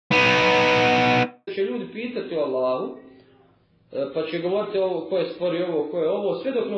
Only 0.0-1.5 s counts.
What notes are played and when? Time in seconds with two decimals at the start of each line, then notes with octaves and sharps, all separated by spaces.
0.12 B3 D#4